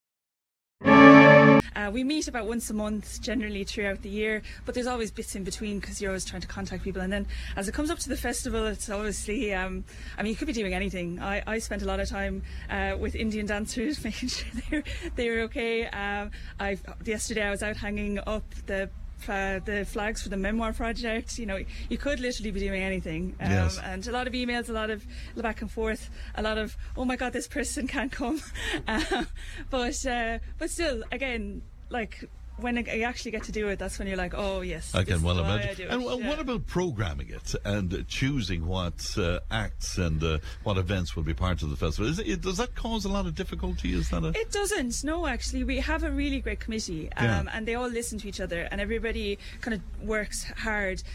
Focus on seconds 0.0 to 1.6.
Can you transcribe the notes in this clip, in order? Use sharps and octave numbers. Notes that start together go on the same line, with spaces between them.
D3 A3 C#4 A4 D5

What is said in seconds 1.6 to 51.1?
Uh, we meet about once a month generally throughout the year, but there's always bits in between because you're always trying to contact people. And then as it comes up to the festival, it's obviously, um, I mean, you could be doing anything. I, I spent a lot of time uh, with Indian dancers, making sure they were, they were okay. Um, I yesterday I was out hanging up the uh, the flags for the memoir project. You know, you could literally be doing anything. Um, Yes. And a lot of emails, a lot of back and forth, a lot of oh my god, this person can't come. Um, but uh, but still, again, like when you actually get to do it, that's when you're like, oh yes, I can well imagine. And Yeah. what about programming it and choosing what uh, acts and uh, what events will be part of the festival? Is it, does that cause a lot of difficulty? Is that a It doesn't. No, actually, we have a really great committee, um, Yeah. and they all listen to each other, and everybody kind of works hard.